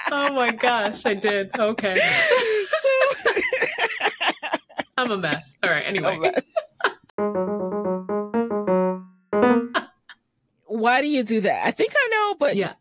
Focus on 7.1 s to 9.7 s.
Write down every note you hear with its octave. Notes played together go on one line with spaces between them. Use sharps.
G#3
F#3
G#3
F#3
G#3
F#3
G#3
A#3
G#3
F#3
G#3
B3
A#3